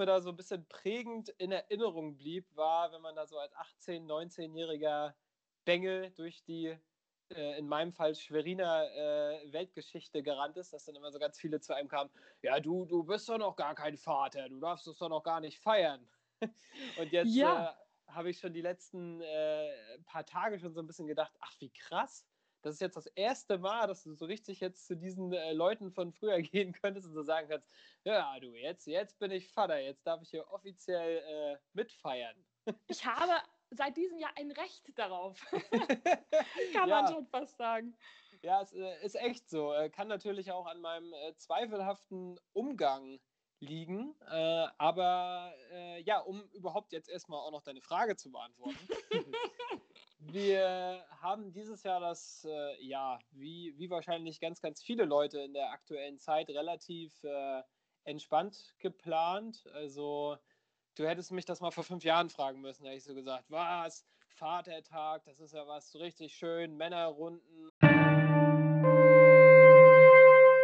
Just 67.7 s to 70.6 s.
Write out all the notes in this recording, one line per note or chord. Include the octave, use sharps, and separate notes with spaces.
D#3 D4 D5
C5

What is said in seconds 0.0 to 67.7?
mir da so ein bisschen prägend in Erinnerung blieb, war, wenn man da so als 18-, 19-Jähriger Bengel durch die, äh, in meinem Fall, Schweriner äh, Weltgeschichte gerannt ist, dass dann immer so ganz viele zu einem kamen, ja, du, du bist doch noch gar kein Vater, du darfst es doch noch gar nicht feiern. Und jetzt ja. äh, habe ich schon die letzten äh, paar Tage schon so ein bisschen gedacht, ach, wie krass. Das ist jetzt das erste Mal, dass du so richtig jetzt zu diesen äh, Leuten von früher gehen könntest und so sagen kannst, ja, du, jetzt, jetzt bin ich Vater, jetzt darf ich hier offiziell äh, mitfeiern. Ich habe seit diesem Jahr ein Recht darauf. Kann ja. man schon fast sagen. Ja, es äh, ist echt so. Äh, kann natürlich auch an meinem äh, zweifelhaften Umgang liegen. Äh, aber äh, ja, um überhaupt jetzt erstmal auch noch deine Frage zu beantworten. Wir haben dieses Jahr das, äh, ja, wie, wie wahrscheinlich ganz, ganz viele Leute in der aktuellen Zeit relativ entspannt geplant. Also du hättest mich das mal vor fünf Jahren fragen müssen, hätte ich so gesagt, was, Vatertag, das ist ja was so richtig schön, Männerrunden